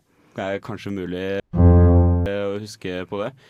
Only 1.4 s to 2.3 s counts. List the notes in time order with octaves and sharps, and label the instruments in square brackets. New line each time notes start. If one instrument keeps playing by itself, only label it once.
[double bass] F2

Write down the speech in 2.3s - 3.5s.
å huske på det.